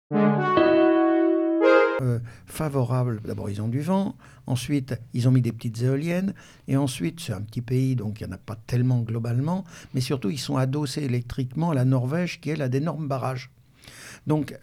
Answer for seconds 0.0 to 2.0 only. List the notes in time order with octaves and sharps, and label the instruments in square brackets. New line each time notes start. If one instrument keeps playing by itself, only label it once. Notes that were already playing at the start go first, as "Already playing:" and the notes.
[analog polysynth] D3 G#3
F#4
[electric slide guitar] E4 D#5
[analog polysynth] G#4 A#4 C5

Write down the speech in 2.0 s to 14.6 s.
euh, favorable. D'abord, ils ont du vent, ensuite, ils ont mis des petites éoliennes, et ensuite, c'est un petit pays, donc il n'y en a pas tellement globalement, mais surtout, ils sont adossés électriquement à la Norvège, qui, elle, a d'énormes barrages. Donc,